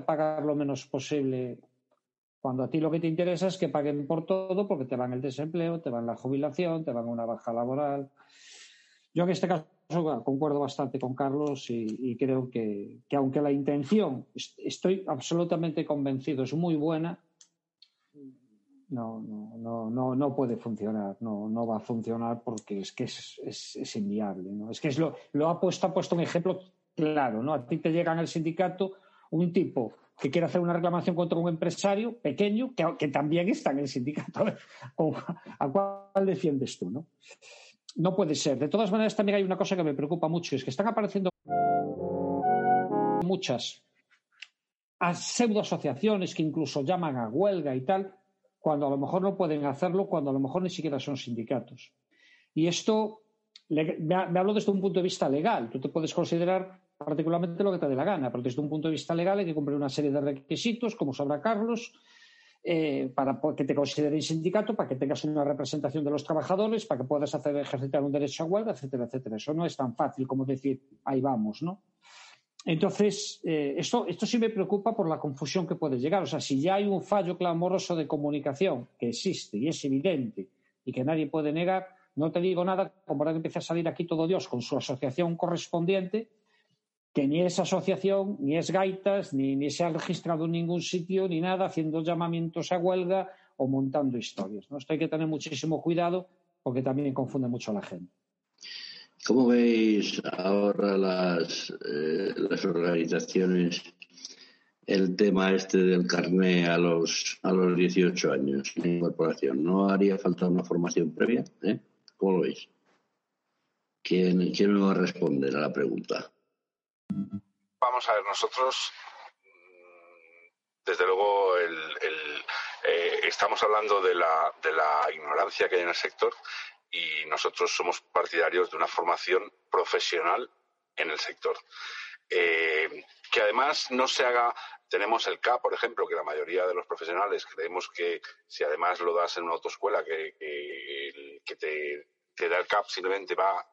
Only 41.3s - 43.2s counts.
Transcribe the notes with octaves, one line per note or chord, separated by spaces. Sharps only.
G2 D3 F3 A3 C4 F5
F#2 C#3 F3
C#2 C#3 F#3 A#3 F#5
C#3 F3 G#3 C4 D#4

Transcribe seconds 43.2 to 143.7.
muchas pseudo asociaciones que incluso llaman a huelga y tal, cuando a lo mejor no pueden hacerlo, cuando a lo mejor ni siquiera son sindicatos. Y esto me hablo desde un punto de vista legal. Tú te puedes considerar particularmente lo que te dé la gana, pero desde un punto de vista legal hay que cumplir una serie de requisitos, como sabrá Carlos, eh, para que te consideren sindicato, para que tengas una representación de los trabajadores, para que puedas hacer ejercitar un derecho a huelga, etcétera, etcétera. Eso no es tan fácil como decir, ahí vamos, ¿no? Entonces, eh, esto, esto sí me preocupa por la confusión que puede llegar. O sea, si ya hay un fallo clamoroso de comunicación que existe y es evidente y que nadie puede negar, no te digo nada, como ahora empieza a salir aquí todo Dios con su asociación correspondiente, que ni es asociación, ni es gaitas, ni, ni se ha registrado en ningún sitio, ni nada, haciendo llamamientos a huelga o montando historias. ¿no? Esto hay que tener muchísimo cuidado porque también confunde mucho a la gente. ¿Cómo veis ahora las, eh, las organizaciones el tema este del carné a los, a los 18 años de incorporación? ¿No haría falta una formación previa? ¿Eh? ¿Cómo lo veis? ¿Quién, ¿Quién me va a responder a la pregunta? Vamos a ver, nosotros, mm, desde luego, el, eh, estamos hablando de la, de la ignorancia que hay en el sector y nosotros somos partidarios de una formación profesional en el sector. Eh, que además no se haga, tenemos el CAP, por ejemplo, que la mayoría de los profesionales creemos que si además lo das en una autoescuela que, que, te, da el CAP simplemente va,